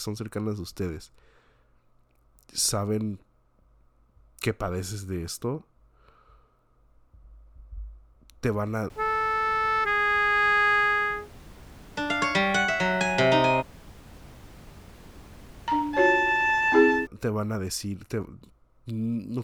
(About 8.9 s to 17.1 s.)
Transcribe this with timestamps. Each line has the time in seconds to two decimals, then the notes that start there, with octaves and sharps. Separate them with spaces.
8.98 A4
9.86 G#4
11.97 D4
12.10 F5
12.22 C#5
12.35 G3
12.54 F#5
12.68 E5
12.80 F#3
13.01 G#5
13.18 C3
13.32 D#4
13.44 G#5
15.68 D4 A#5
15.97 F4 F#4 C#5 A5
16.72 C4 E4 G#4